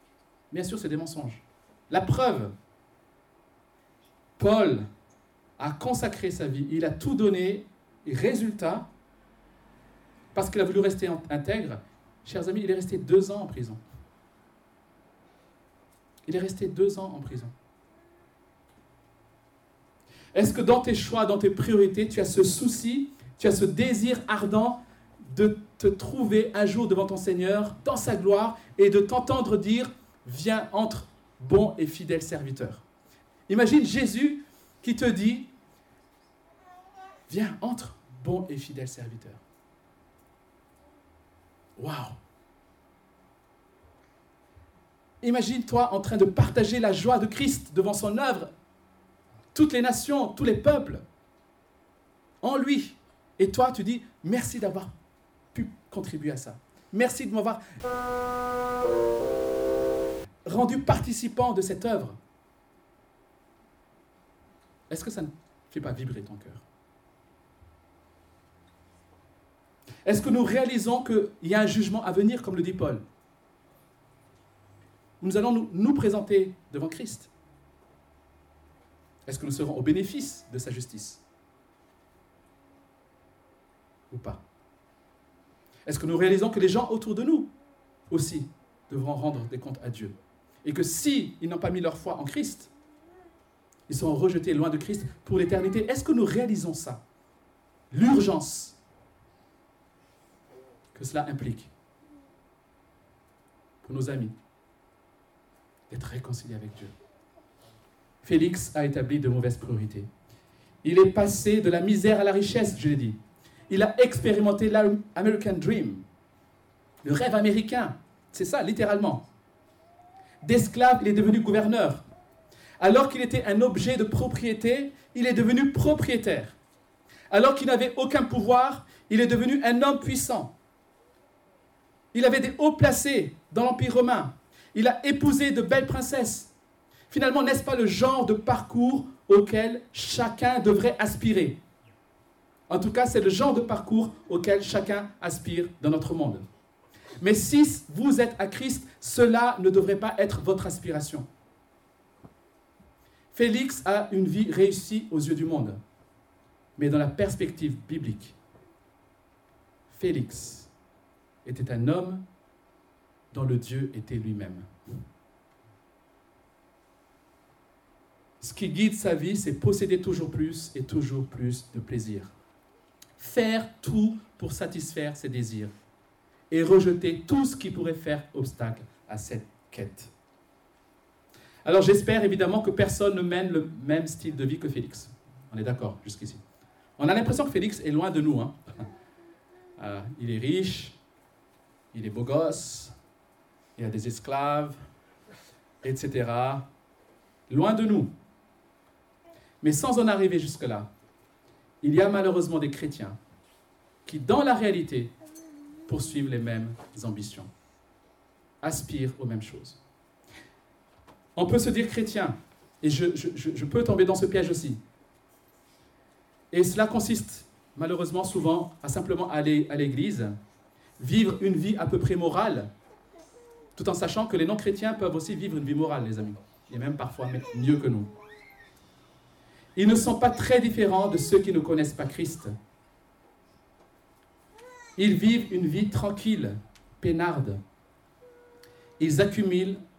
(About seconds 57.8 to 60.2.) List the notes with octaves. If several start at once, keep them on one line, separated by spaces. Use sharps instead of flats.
B3
A#2
C2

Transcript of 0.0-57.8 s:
Bien sûr, c'est des mensonges. La preuve, Paul a consacré sa vie, il a tout donné, et résultat, parce qu'il a voulu rester intègre, chers amis, il est resté deux ans en prison. Il est resté deux ans en prison. Est-ce que dans tes choix, dans tes priorités, tu as ce souci, tu as ce désir ardent de te trouver un jour devant ton Seigneur, dans sa gloire, et de t'entendre dire, viens, entre, bon et fidèle serviteur? Imagine Jésus qui te dit, viens, entre, bon et fidèle serviteur. Waouh Imagine-toi en train de partager la joie de Christ devant son œuvre toutes les nations, tous les peuples, en lui. Et toi, tu dis, merci d'avoir pu contribuer à ça. Merci de m'avoir